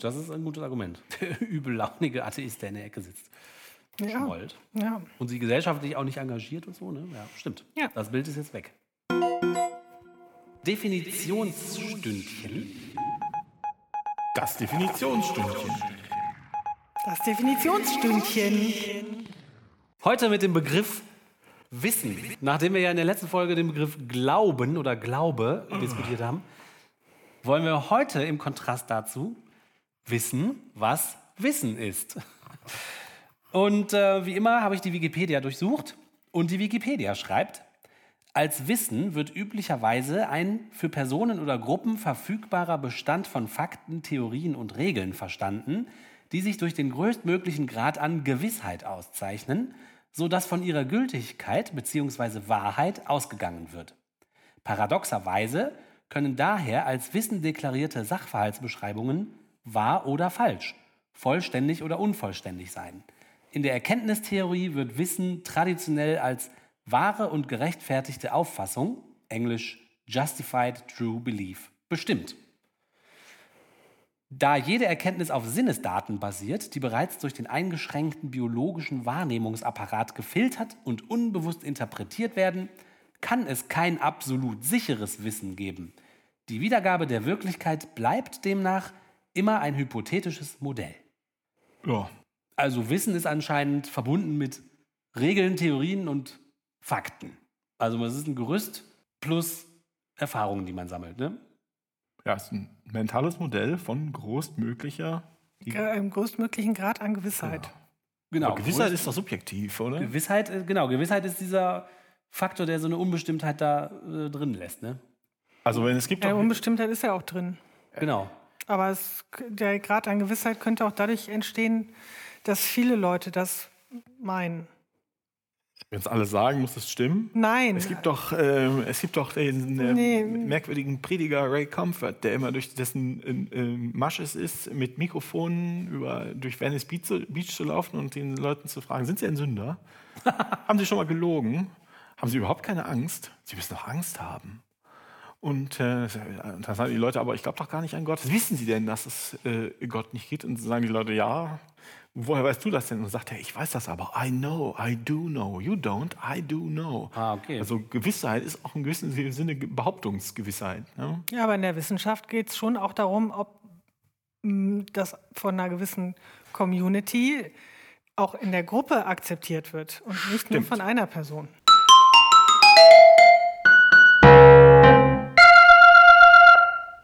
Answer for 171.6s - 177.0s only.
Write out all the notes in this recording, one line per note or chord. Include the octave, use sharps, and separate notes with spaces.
E6
C6
A#5
E6
D#6
G#5
E5
F5
F5
F#6
F#6
C#2
C4
F5 F6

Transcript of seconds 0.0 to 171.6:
Das ist ein gutes Argument. Der übellaunige Atheist, der in der Ecke sitzt. Ja. Schmollt. ja. Und sie gesellschaftlich auch nicht engagiert und so, ne? Ja, stimmt. Ja. Das Bild ist jetzt weg. Definitionsstündchen. Das Definitionsstündchen. Das Definitionsstündchen. Heute mit dem Begriff Wissen. Nachdem wir ja in der letzten Folge den Begriff Glauben oder Glaube diskutiert haben, wollen wir heute im Kontrast dazu wissen, was Wissen ist. Und äh, wie immer habe ich die Wikipedia durchsucht und die Wikipedia schreibt, als Wissen wird üblicherweise ein für Personen oder Gruppen verfügbarer Bestand von Fakten, Theorien und Regeln verstanden, die sich durch den größtmöglichen Grad an Gewissheit auszeichnen, so dass von ihrer Gültigkeit bzw. Wahrheit ausgegangen wird. Paradoxerweise können daher als Wissen deklarierte Sachverhaltsbeschreibungen wahr oder falsch, vollständig oder unvollständig sein. In der Erkenntnistheorie wird Wissen traditionell als wahre und gerechtfertigte Auffassung, englisch justified true belief, bestimmt. Da jede Erkenntnis auf Sinnesdaten basiert, die bereits durch den eingeschränkten biologischen Wahrnehmungsapparat gefiltert und unbewusst interpretiert werden, kann es kein absolut sicheres Wissen geben. Die Wiedergabe der Wirklichkeit bleibt demnach immer ein hypothetisches Modell. Ja, Also Wissen ist anscheinend verbunden mit Regeln, Theorien und Fakten. Also es ist ein Gerüst plus Erfahrungen, die man sammelt. Ne? ja, ist ein mentales Modell von größtmöglicher. Im größtmöglichen Grad an Gewissheit. Genau. Aber Gewissheit Größt- ist doch subjektiv, oder? Gewissheit, äh, genau, Gewissheit ist dieser Faktor, der so eine Unbestimmtheit da äh, drin lässt. Ne? Also wenn es gibt Ja, doch, Unbestimmtheit ist ja auch drin. Genau. Aber es, der Grad an Gewissheit könnte auch dadurch entstehen, dass viele Leute das meinen. Wenn es alle sagen, muss es stimmen. Nein. Es gibt doch, ähm, es gibt doch den äh, Nee. merkwürdigen Prediger Ray Comfort, der immer durch dessen äh, äh, Masches ist, mit Mikrofonen über, durch Venice Beach zu, Beach zu laufen und den Leuten zu fragen, sind sie ein Sünder? haben sie schon mal gelogen? Haben sie überhaupt keine Angst? Sie müssen doch Angst haben. Und äh, dann sagen die Leute, aber ich glaube doch gar nicht an Gott. Wissen Sie denn, dass es äh, Gott nicht gibt? Und dann sagen die Leute, ja. Woher weißt du das denn? Und sagt er, ich weiß das aber. I know, I do know. You don't, I do know. Ah, okay. Also Gewissheit ist auch in gewissem Sinne Ge- Behauptungsgewissheit. Ne? Ja, aber in der Wissenschaft geht es schon auch darum, ob mh, das von einer gewissen Community auch in der Gruppe akzeptiert wird und nicht nur von einer Person.